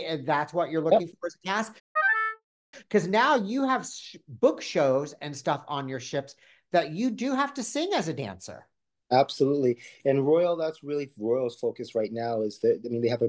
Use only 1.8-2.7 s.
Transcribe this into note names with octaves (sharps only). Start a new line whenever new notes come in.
D#5
G5
A5
A4